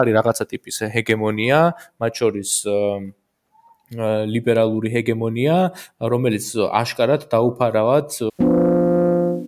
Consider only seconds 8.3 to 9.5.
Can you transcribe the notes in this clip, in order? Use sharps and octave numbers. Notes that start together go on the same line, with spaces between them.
F3 B3 D4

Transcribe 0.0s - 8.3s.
არის რაღაცა ტიპის ჰეგემონია, მათ შორის ლიბერალური ჰეგემონია, რომელიც აშკარად დაუფარავად